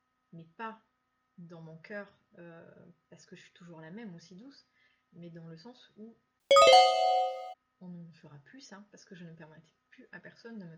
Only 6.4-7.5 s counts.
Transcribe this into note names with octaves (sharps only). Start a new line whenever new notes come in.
C#5
D#6
E5
C5
F#5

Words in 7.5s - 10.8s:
on ne fera plus ça parce que je ne permettais plus à personne de me